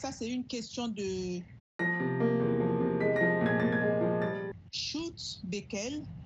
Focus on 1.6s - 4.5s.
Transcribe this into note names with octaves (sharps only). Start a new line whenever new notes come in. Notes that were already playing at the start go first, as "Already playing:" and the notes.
F3 A#6
C3
A#3
E2
F3
C3
G#3 B6
F3 A#6
A#2
G#6
A#2 A6
G#6
G#3
F3
G3 A6